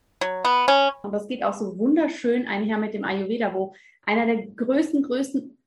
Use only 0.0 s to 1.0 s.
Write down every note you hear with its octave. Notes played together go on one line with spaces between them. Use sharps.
F#3
B3
C#4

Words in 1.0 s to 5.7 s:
Und das geht auch so wunderschön einher mit dem Ayurveda, wo einer der größten, größten